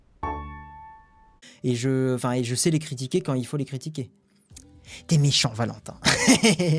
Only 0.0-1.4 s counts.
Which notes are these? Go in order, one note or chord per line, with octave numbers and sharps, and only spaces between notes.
D2 A5 C#6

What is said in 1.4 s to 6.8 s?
et je, enfin, et je sais les critiquer quand il faut les critiquer. T'es méchant, Valentin.